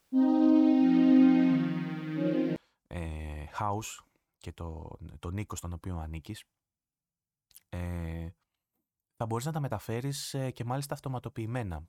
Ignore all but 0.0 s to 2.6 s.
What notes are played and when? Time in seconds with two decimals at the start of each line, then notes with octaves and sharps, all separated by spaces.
0.12 C4 D#4
0.79 F3
1.48 D#3
2.15 F3 C#4
2.33 C4